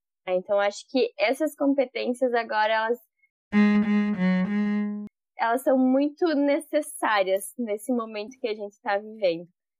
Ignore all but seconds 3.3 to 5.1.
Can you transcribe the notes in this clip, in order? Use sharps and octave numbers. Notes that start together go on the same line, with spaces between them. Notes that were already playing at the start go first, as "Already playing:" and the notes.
G#3
G#3
F#3
G#3